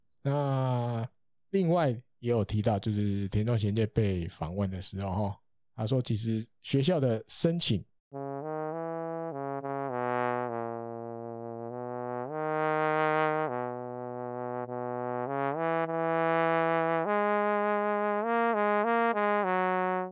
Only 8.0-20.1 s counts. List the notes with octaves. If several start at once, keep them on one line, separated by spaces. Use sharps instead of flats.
C#3
D#3
E3
C#3
C#3
B2
A#2
B2
D#3
B2
B2
C#3
E3
E3
G#3
A#3
G#3
A#3
G#3
F#3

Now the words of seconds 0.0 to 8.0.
那另外也有提到，就是田中贤介被访问的时候，哈，他说其实学校的申请，